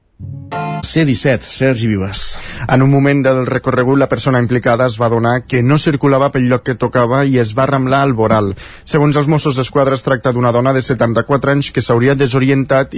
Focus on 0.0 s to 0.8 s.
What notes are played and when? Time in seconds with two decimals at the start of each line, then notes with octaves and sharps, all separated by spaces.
0.19 G2 C#3
0.33 C#4
0.52 D#3 G#3 C#4 F4 A4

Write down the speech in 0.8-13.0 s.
C-17. Sergi Vives. En un moment del recorregut, la persona implicada es va donar que no circulava pel lloc que tocava i es va ramblar al voral. Segons els Mossos d'Esquadra, es tracta d'una dona de 74 anys que s'hauria desorientat